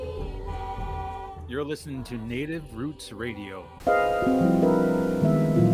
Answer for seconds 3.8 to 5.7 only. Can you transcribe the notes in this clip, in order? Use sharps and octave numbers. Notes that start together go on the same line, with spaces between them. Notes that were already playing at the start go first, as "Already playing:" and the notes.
G#4 B4 C5 D#5 F5
C4 F#4
F3 G3 E4
D4 A#4 B4 E5
D#3 G#3 B3 E5
A#2 E3 F#3 E4 F4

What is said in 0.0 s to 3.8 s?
You're listening to Native Roots Radio.